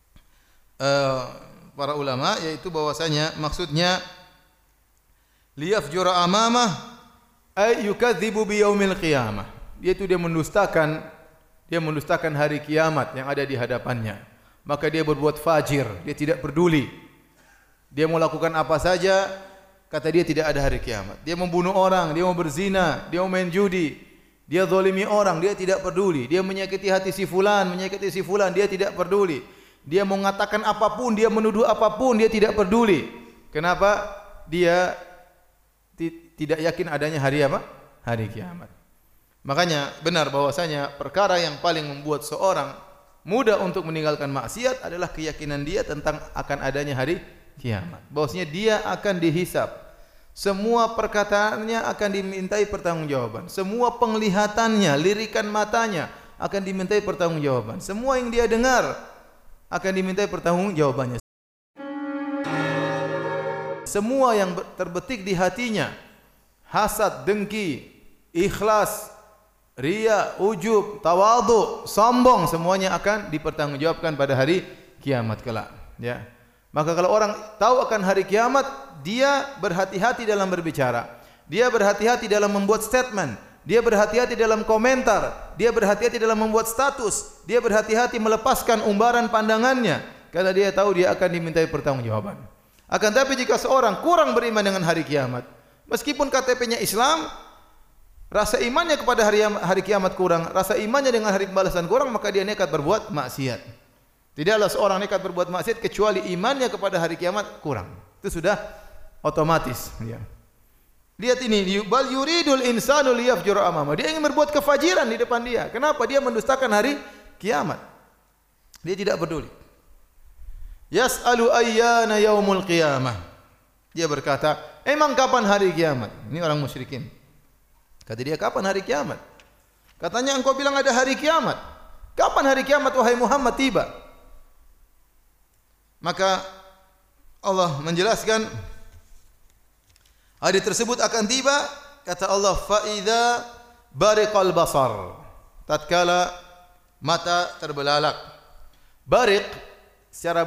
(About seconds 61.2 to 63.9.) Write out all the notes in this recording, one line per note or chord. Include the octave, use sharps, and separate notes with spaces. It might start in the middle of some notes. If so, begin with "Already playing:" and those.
C#4 D4
A2 C3 D#3
A#4 C#5